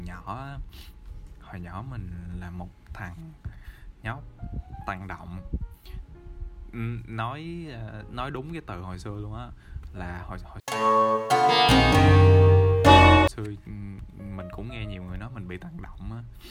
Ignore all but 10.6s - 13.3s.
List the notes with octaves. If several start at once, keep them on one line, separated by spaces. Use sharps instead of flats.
A2 C#5
D3 B3 F4
A#3
A#1 D#3 G#3 C4 D#4
F#1 D#3 D4 G4
F1 F3 C#4 D#4 F#4 D5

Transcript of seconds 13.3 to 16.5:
xưa ừ, mình cũng nghe nhiều người nói mình bị tăng động á